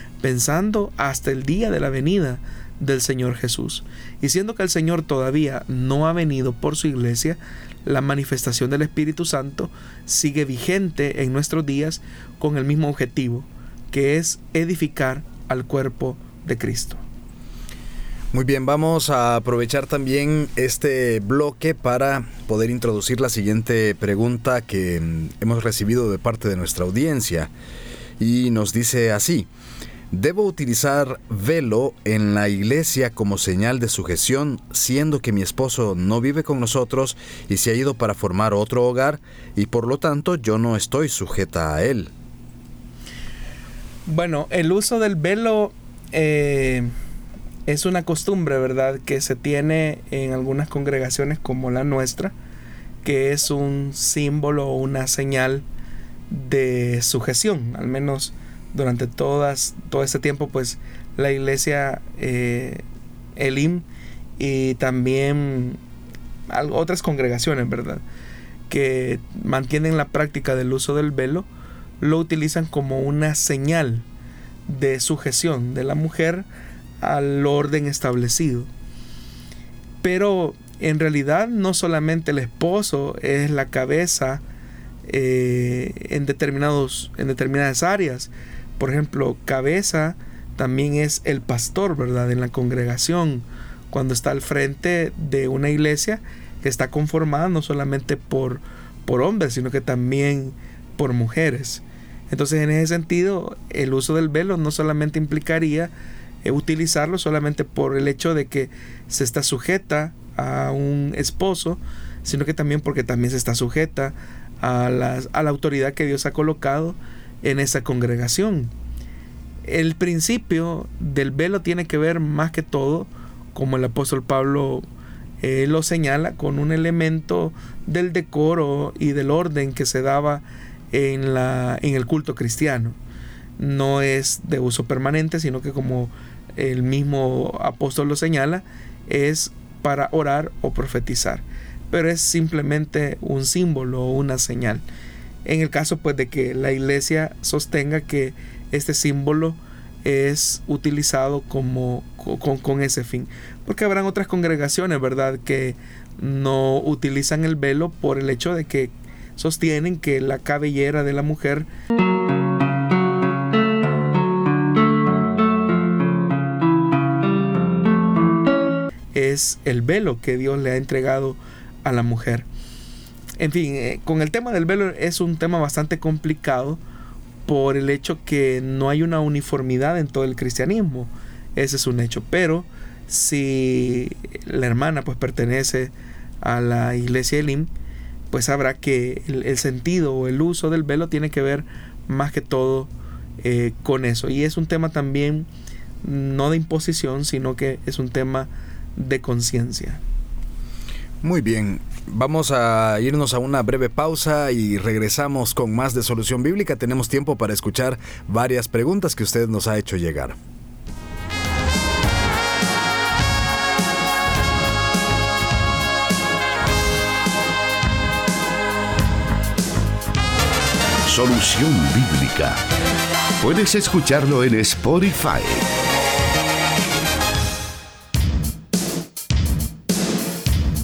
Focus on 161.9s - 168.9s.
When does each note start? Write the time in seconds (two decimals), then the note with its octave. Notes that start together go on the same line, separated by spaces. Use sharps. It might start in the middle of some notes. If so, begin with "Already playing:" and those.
Already playing: A#3
161.99 F#3
162.29 C#3
162.60 C#3
162.91 F#3
163.22 C#3
163.53 A3
163.83 D2
164.15 F#3
164.46 D3
164.76 A3
165.07 F#2
165.38 A3
165.69 F3
166.00 C#3
166.31 C#3
166.62 E3
166.92 C#3
167.23 G3
167.55 F2
167.85 A3
168.16 E3
168.47 C#4